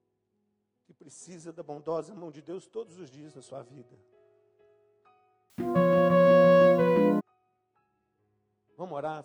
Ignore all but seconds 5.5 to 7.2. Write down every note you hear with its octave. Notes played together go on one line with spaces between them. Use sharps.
B3 F4
F3 C#5
B3 F4
F3 C#5
B3 F4
F3
B3 F4
F3 B4
G#3 D4 F4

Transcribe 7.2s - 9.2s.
Vamos orar?